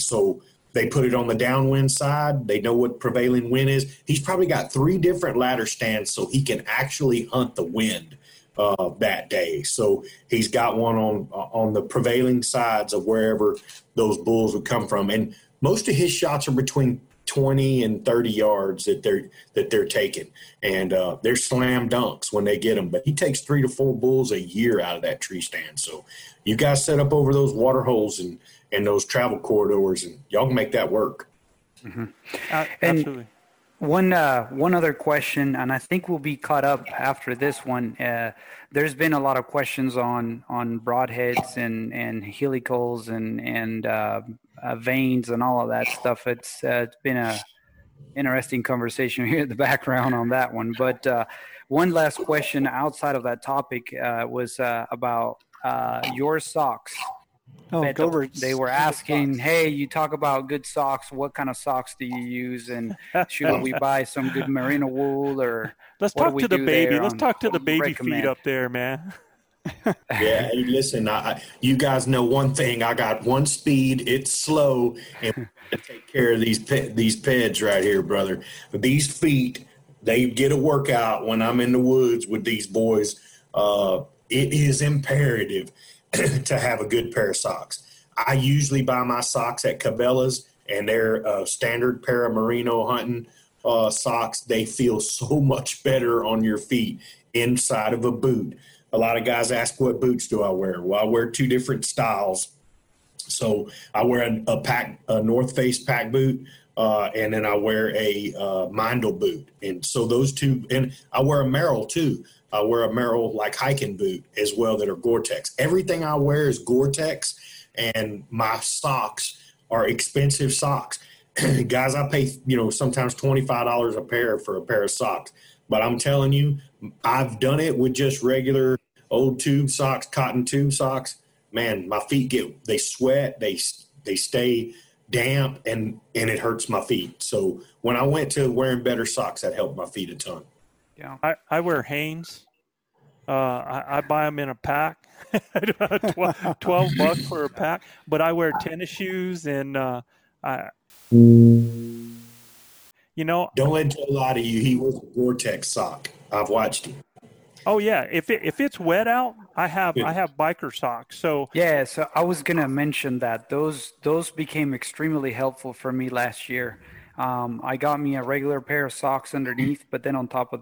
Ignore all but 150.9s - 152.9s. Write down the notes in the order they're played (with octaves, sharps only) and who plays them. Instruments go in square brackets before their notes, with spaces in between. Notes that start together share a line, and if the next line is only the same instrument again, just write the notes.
[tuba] A#2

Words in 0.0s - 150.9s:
So they put it on the downwind side. They know what prevailing wind is. He's probably got three different ladder stands so he can actually hunt the wind uh, that day. So he's got one on on the prevailing sides of wherever those bulls would come from, and most of his shots are between 20 and 30 yards that they're that they're taking, and uh, they're slam dunks when they get them. But he takes three to four bulls a year out of that tree stand. So you guys set up over those water holes and and those travel corridors, and y'all can make that work. Uh, And- absolutely. One uh, one other question, and I think we'll be caught up after this one. Uh, there's been a lot of questions on on broadheads and and helicals and and uh, uh, vanes and all of that stuff. It's uh, it's been a interesting conversation here in the background on that one. But uh, one last question outside of that topic was about your socks. Oh, Beto. Gobert's. They were asking, "Hey, you talk about good socks. What kind of socks do you use? And should we buy some good merino wool or Let's talk to the baby. Let's on talk to the baby recommend? feet up there, man. Yeah, hey, listen, I, I- you guys know one thing. I got one speed. It's slow, and take care of these pe- these peds right here, brother. But these feet, they get a workout when I'm in the woods with these boys. Uh, it is imperative to have a good pair of socks. I usually buy my socks at Cabela's, and they're a standard pair of merino hunting uh, socks. They feel so much better on your feet inside of a boot. A lot of guys ask, "What boots do I wear?" Well, I wear two different styles. So I wear a, a pack, a North Face pack boot, uh, and then I wear a uh, Meindl boot. And so those two, and I wear a Merrell too. I wear a Merrell like hiking boot as well that are Gore-Tex. Everything I wear is Gore-Tex, and my socks are expensive socks. Guys, I pay you know sometimes twenty five dollars a pair for a pair of socks. But I'm telling you, I've done it with just regular old tube socks, cotton tube socks. Man, my feet get they sweat, they they stay damp, and and it hurts my feet. So when I went to wearing better socks, that helped my feet a ton. Yeah. I, I wear Hanes. Uh, I, I buy them in a pack, twelve, 12 bucks for a pack. But I wear tennis shoes, and uh, I,